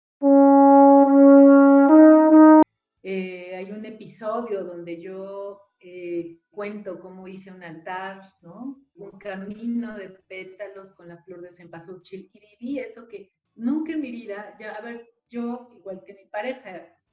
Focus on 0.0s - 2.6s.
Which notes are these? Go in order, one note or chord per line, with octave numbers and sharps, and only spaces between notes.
C#4
C#4
D#4
D#4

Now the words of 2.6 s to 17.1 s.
eh, hay un episodio donde yo eh, cuento cómo hice un altar, ¿no? Un camino de pétalos con la flor de cempasúchil y viví eso que nunca en mi vida, ya, a ver, yo, igual que mi pareja,